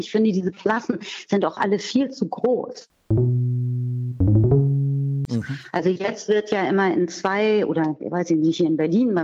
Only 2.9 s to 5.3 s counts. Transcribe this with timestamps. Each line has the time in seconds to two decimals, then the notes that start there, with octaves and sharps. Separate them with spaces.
3.11 A2
3.17 B2
4.20 F#2
4.28 G#2
4.35 A2
4.44 B2
4.51 C#3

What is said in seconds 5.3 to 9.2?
Mhm. Also jetzt wird ja immer in zwei oder ich weiß nicht, hier in Berlin, bei